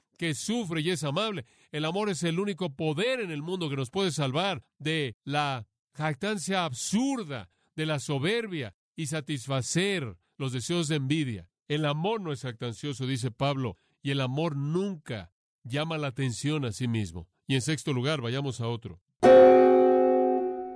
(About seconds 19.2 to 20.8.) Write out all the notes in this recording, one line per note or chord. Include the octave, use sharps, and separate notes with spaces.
C4 F#4 G#4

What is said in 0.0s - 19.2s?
que sufre y es amable. El amor es el único poder en el mundo que nos puede salvar de la jactancia absurda, de la soberbia y satisfacer los deseos de envidia. El amor no es actancioso, dice Pablo, y el amor nunca llama la atención a sí mismo. Y en sexto lugar, vayamos a otro.